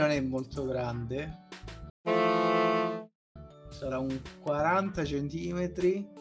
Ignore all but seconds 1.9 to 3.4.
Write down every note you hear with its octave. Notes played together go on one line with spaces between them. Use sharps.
E3 F3 A3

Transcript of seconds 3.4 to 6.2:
sarà un 40 cm